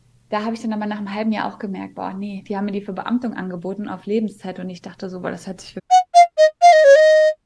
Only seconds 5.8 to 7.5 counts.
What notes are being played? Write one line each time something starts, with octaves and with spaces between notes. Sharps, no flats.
F#5
F5
D#5
F5
D#5
C#5
D#5